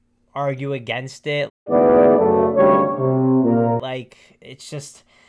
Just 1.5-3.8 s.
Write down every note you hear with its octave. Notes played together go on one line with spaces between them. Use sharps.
D2 G#2 E3 B3 G#4 D5
F#2 C#3 A3
G#1 D2 C#3 G3 C#5
C3
A#2 A#4